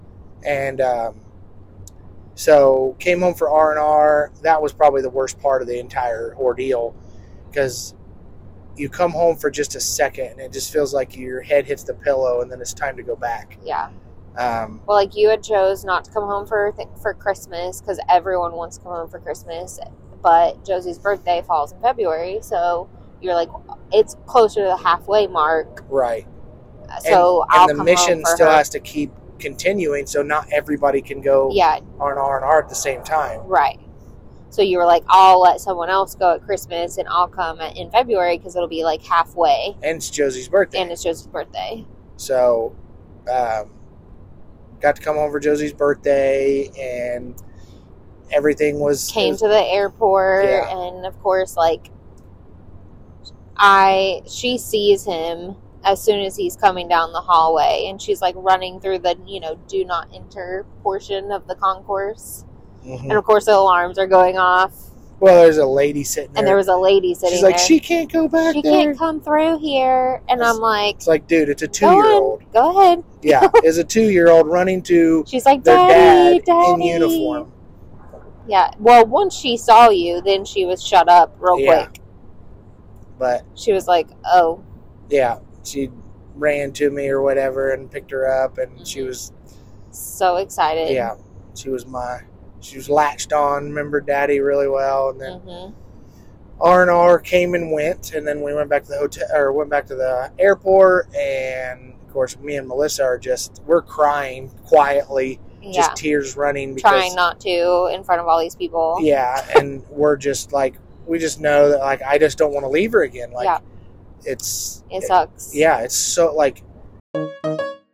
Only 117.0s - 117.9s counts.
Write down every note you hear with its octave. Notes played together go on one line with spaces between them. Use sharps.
D#3 C#5
D#3 D#5
C#5